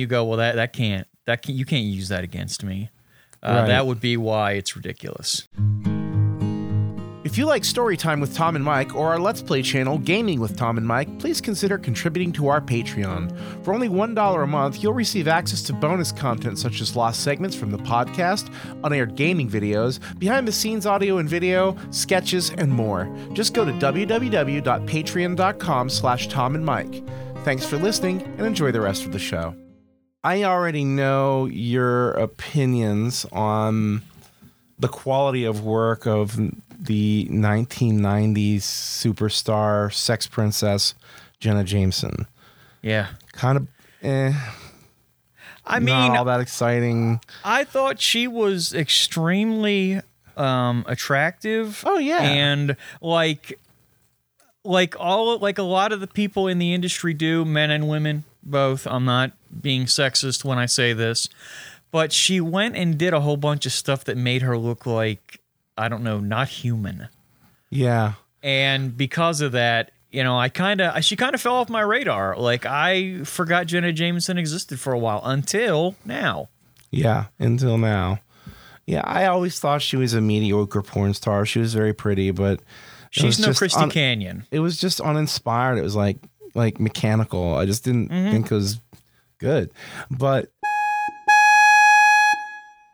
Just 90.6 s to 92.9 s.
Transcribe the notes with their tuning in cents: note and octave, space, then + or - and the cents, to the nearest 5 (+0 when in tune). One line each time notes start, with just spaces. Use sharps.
G#5 +10
G#5 +15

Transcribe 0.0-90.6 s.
you go well that that can't that can, you can't use that against me uh, Right. that would be why it's ridiculous If you like Storytime with Tom and Mike or our Let's Play channel, Gaming with Tom and Mike, please consider contributing to our Patreon. For only $1 a month, you'll receive access to bonus content such as lost segments from the podcast, unaired gaming videos, behind the scenes audio and video, sketches, and more. Just go to www.patreon.com slash Tom and Mike. Thanks for listening and enjoy the rest of the show. I already know your opinions on the quality of work of the 1990s superstar sex princess Jenna Jameson. yeah Kind of, eh, i not mean all that exciting. i thought she was extremely um attractive Oh, yeah. and like like all like a lot of the people in the industry do men and women both i'm not being sexist when i say this but she went and did a whole bunch of stuff that made her look like i don't know not human Yeah, and because of that you know i kind of she kind of fell off my radar like i forgot jenna jameson existed for a while until now yeah. Until now, yeah. I always thought she was a mediocre porn star. She was very pretty, but she's no christy un- canyon It was just uninspired. It was like like mechanical. I just didn't Mm-hmm. think it was good. But